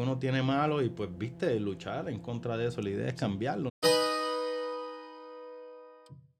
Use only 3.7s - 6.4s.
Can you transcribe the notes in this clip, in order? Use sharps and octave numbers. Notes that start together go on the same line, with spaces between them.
D#4 B4 D#5 G#5 B5